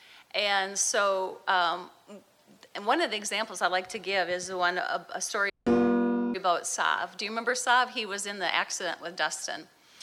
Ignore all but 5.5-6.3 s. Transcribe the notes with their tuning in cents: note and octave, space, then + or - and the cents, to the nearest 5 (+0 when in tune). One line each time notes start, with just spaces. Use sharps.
G3 +0 B3 -45 F4 +0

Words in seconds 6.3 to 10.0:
about Sav. Do you remember Sav? He was in the accident with Dustin,